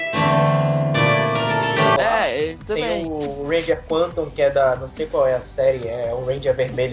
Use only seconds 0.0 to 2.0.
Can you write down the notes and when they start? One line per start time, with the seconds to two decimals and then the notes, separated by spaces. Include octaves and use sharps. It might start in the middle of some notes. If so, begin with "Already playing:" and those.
Already playing: E4 E5
0.13 E2 D3 A3 C4
0.94 A#2 A3 E4 D5
1.35 A#4
1.50 A4
1.63 A4
1.76 A2 E3 A3 D4 G4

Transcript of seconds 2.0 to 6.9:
lá. É, ele Tem também. o Ranger Quantum, que é da. Não sei qual é a série, é o Ranger vermelho.